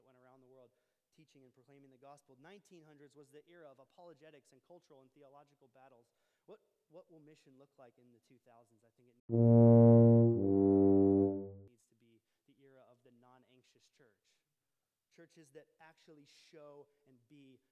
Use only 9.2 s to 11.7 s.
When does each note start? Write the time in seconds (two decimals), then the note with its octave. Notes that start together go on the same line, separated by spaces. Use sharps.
9.31 A#2
10.35 G2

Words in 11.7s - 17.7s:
needs to be the era of the non anxious church. Churches that actually show and be